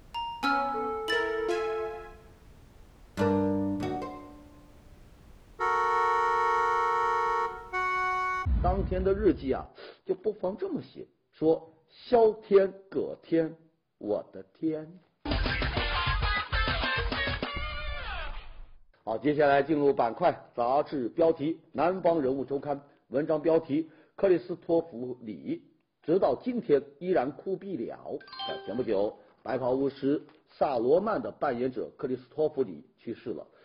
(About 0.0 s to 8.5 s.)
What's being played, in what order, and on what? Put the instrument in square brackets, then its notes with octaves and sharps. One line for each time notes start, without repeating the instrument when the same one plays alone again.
[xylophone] A#5
[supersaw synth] B3 C#4 [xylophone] G#5 E6 F6
[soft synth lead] A4
[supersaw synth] E4 A#4 [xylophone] A6 F#7
[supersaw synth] F4 E5 G#5
[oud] G2 D4 A#4
D#2 F#4
C5
[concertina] F#4 A4 A#4
F#4 F#5